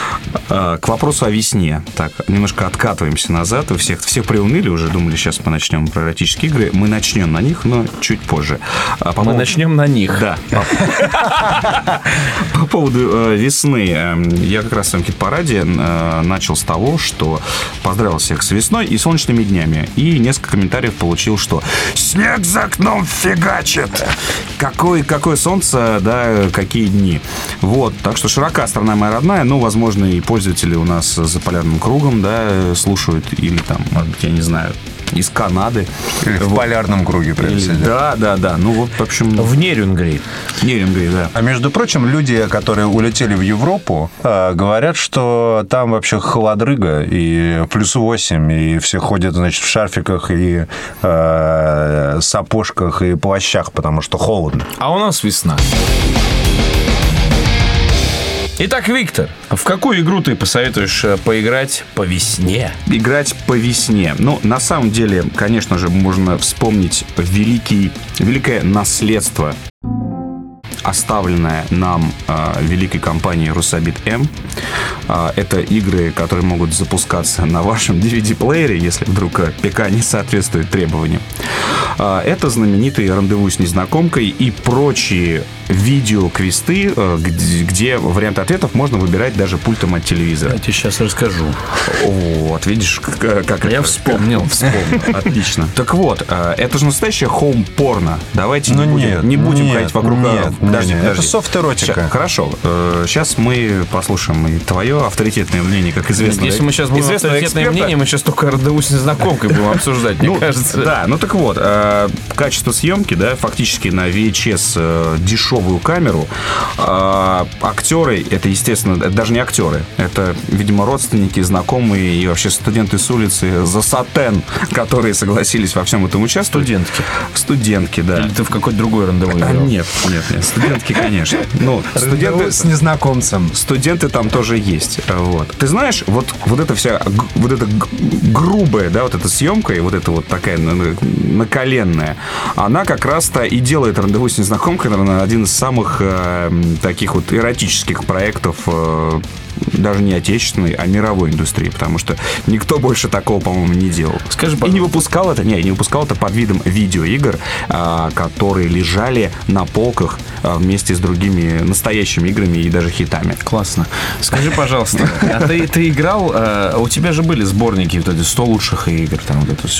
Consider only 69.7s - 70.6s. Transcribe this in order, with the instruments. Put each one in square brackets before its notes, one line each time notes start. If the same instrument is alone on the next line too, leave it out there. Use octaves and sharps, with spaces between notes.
[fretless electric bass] A1 [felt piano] B3
[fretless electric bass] F3
[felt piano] C4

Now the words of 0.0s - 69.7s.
А, К вопросу о весне. Так, немножко откатываемся назад. Вы всех, всех приуныли уже, думали, сейчас мы начнем про эротические игры. Мы начнем на них, но чуть позже. А по Мы поводу- начнем на них. Да. По поводу э, весны. э, Я как раз в своем хит-параде э, начал с того, что поздравил всех с весной и солнечными днями. И несколько комментариев получил, что снег за окном фигачит. Какое, какое солнце, да, какие дни. Вот. Так что широка страна моя родная. Ну, возможно, и пользователи у нас за полярным кругом, да, слушают. Или там, может быть, я не знаю, из Канады. В полярном круге, всего. Да, да, да. Ну, вот, в общем, В Нерюнгри. Неринга, да. А между прочим, люди, которые улетели в Европу, э, говорят, что там вообще холодрыга и плюс 8, и все ходят, значит, в шарфиках и э, сапожках и плащах, потому что холодно. А у нас весна. Итак, Виктор, в какую игру ты посоветуешь э, поиграть по весне? играть по весне. Ну, на самом деле, конечно же, можно вспомнить великий, великое наследство